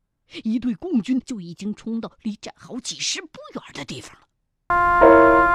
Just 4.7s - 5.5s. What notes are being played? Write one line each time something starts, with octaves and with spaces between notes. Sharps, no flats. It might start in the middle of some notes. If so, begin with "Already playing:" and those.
Already playing: F4
E4 A#4 C#5